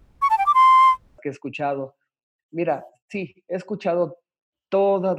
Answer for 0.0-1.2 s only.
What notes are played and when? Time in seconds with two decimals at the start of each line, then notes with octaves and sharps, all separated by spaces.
0.22 C#6
0.30 A5
0.38 G5
0.46 D6
0.54 C6